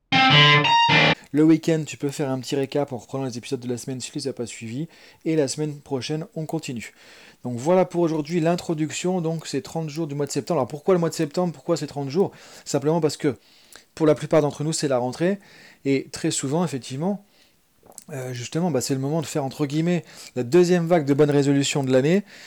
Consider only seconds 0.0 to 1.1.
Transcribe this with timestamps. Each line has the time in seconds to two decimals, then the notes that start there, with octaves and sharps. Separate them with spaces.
0.13 C4
0.30 D3
0.65 A#5
0.89 D#2 D4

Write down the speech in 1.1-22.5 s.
Le week-end, tu peux faire un petit récap en reprenant les épisodes de la semaine si tu les as pas suivis. Et la semaine prochaine, on continue. Donc voilà pour aujourd'hui l'introduction. Donc c'est 30 jours du mois de septembre. Alors pourquoi le mois de septembre? Pourquoi c'est 30 jours? Simplement parce que pour la plupart d'entre nous, c'est la rentrée. Et très souvent, effectivement, euh, justement, bah, c'est le moment de faire entre guillemets la deuxième vague de bonnes résolutions de l'année